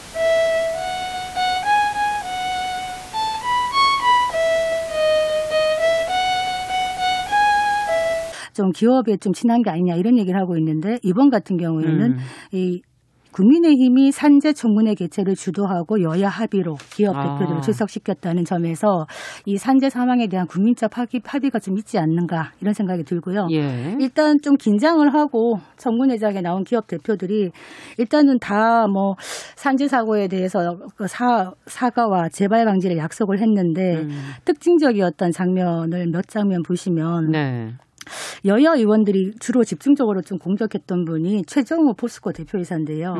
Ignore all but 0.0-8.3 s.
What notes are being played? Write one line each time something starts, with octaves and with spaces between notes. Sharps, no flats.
E5
F#5
F#5
G#5
G#5
F#5
A5
B5
C#6
B5
E5
D#5
D#5
E5
F#5
F#5
F#5
G#5
E5